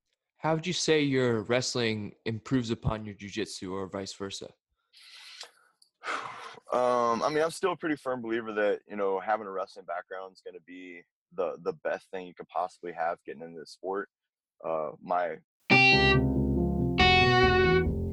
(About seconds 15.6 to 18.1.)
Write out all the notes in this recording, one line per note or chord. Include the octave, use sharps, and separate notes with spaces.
C3 G4
C#2
C3
C#2
F3
C3
F1 F#4
B2
F1
E2
F1